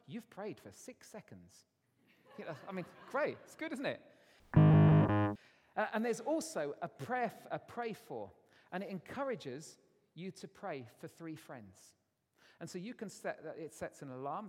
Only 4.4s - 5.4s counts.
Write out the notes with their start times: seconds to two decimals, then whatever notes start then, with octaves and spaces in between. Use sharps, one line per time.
4.56 G#2 D#3
4.73 G#2
4.91 G#2
5.08 G#2